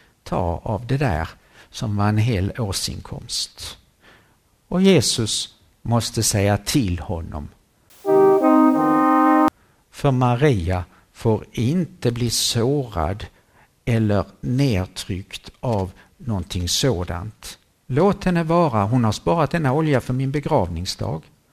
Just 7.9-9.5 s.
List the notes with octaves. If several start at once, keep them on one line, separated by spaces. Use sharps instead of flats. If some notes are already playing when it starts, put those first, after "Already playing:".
C3 D#3 G#3 D#4 G4
C4 D#4
F2 D#3 B3 C4 D#4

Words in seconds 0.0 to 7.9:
ta av det där som var en hel årsinkomst. Och Jesus måste säga till honom